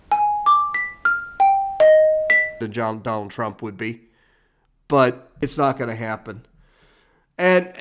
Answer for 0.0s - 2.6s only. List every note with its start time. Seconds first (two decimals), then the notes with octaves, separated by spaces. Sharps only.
0.12 G#5
0.46 D6
0.74 B6
1.05 F6
1.40 G5
1.80 D#5
2.30 B6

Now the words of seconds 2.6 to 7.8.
than John, Donald Trump would be. But it's not going to happen. And